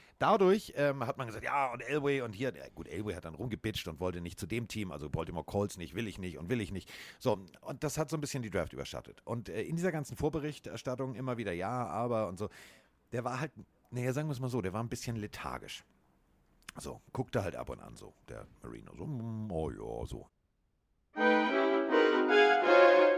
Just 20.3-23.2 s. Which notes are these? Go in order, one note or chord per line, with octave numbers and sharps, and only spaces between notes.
A3 D#4 B4 G5
C#4 E4 G4
C4 D#4 F#4 G#4 A#4 B4
G#4 F5 F#5 G#5
D#4 F4 F#4 C5 C#5 G#5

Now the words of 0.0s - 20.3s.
Dadurch ähm, hat man gesagt, ja, und Elway und hier, ja, gut, Elway hat dann rumgebitcht und wollte nicht zu dem Team, also Baltimore Colts nicht, will ich nicht und will ich nicht. So, und das hat so ein bisschen die Draft überschattet. Und äh, in dieser ganzen Vorberichterstattung immer wieder, ja, aber und so, der war halt, naja, sagen wir es mal so, der war ein bisschen lethargisch. So, guckte halt ab und an so, der Marino. So, mm, oh ja, so.